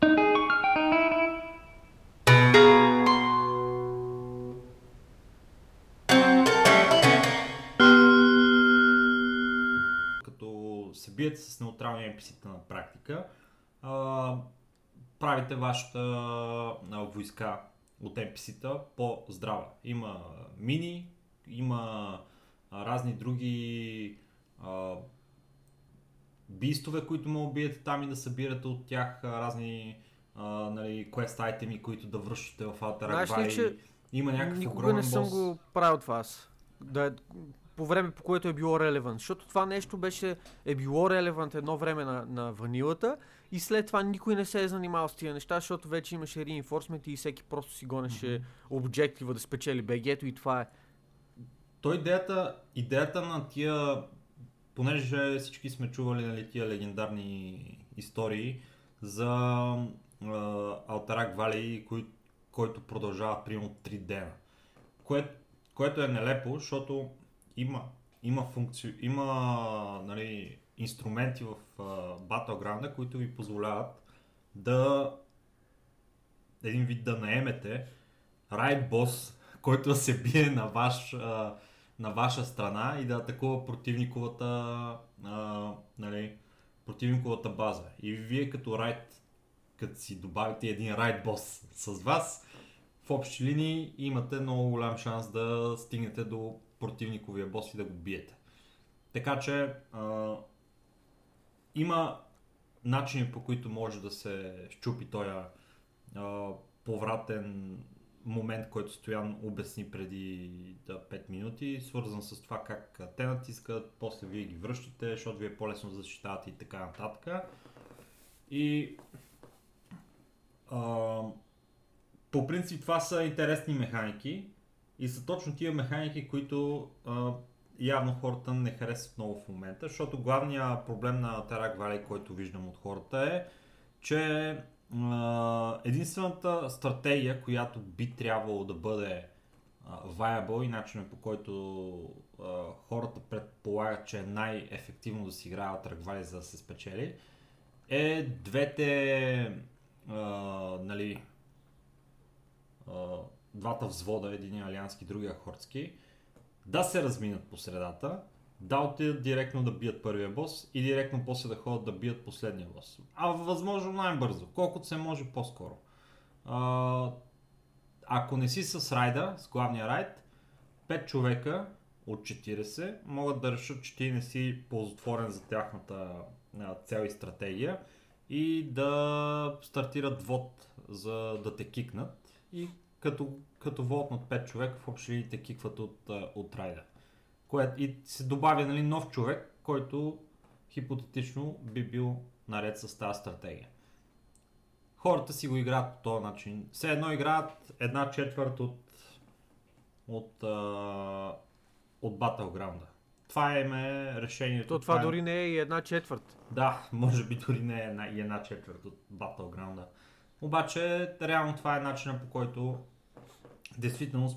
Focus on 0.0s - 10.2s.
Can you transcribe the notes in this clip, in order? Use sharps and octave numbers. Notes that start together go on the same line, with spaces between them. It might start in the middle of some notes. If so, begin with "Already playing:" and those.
D#4
G#4
C#6
F6
G5
D#4
E4
E4
B2
G#4 F5 A#5
C6
F#3 C4
A4 A#4
F#3 G3 A3 C#4
E4
D3 B3 C#4
A#3
B3 G4 C6 F6 F#6 C7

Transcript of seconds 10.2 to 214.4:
като се биете с неутрални NPC-та на практика, а, правите вашата а, войска от NPC-та по-здрава. Има мини, има а, разни други а, бистове, които му убиете там и да събирате от тях а, разни а, нали, quest айтеми, които да връщате в Знаеш ли, че Има някакъв Никога не съм бос. го правил това аз. Да е, по време, по което е било релевант. Защото това нещо беше, е било релевант едно време на, на ванилата и след това никой не се е занимавал с тия неща, защото вече имаше reinforcement и всеки просто си гонеше обджектива да спечели бегето и това е. Той идеята, идеята на тия, понеже всички сме чували нали, тия легендарни истории за Алтарак Вали, кой, който продължава примерно 3 дена. Кое, което е нелепо, защото има, има, функци... има нали, инструменти в uh, Battleground, които ви позволяват да един вид да наемете райд бос, който да се бие на, ваш, на ваша страна и да атакува противниковата, нали, противниковата база. И вие като райд, като си добавите един райд бос с вас, в общи линии имате много голям шанс да стигнете до противниковия бос и да го биете. Така че а, има начини по които може да се щупи този повратен момент, който Стоян обясни преди да, 5 минути, свързан с това как те натискат, после вие ги връщате, защото ви е по-лесно да защитавате и така нататък. И а, по принцип това са интересни механики и са точно тия механики, които а, явно хората не харесват много в момента, защото главният проблем на Terrac Valley, който виждам от хората е, че единствената стратегия, която би трябвало да бъде viable и начинът по който хората предполагат, че е най-ефективно да си играят Valley за да се спечели, е двете а, нали, а, двата взвода, един алиански, другия хорски, да се разминат по средата, да отидат директно да бият първия бос и директно после да ходят да бият последния бос. А възможно най-бързо, колкото се може по-скоро. А, ако не си с райда, с главния райд, 5 човека от 40 могат да решат, че ти не си ползотворен за тяхната цел и стратегия и да стартират вод, за да те кикнат и като, като вотнат 5 човека в общи те кикват от, от райда. Което и се добавя нали, нов човек, който хипотетично би бил наред с тази стратегия. Хората си го играят по този начин. Все едно играят една четвърт от, от, от Battleground. Това е решението. То това е- дори не е и една четвърт. да, може би дори не е една, и една четвърт от Battleground. Обаче, реално това е начинът по който действително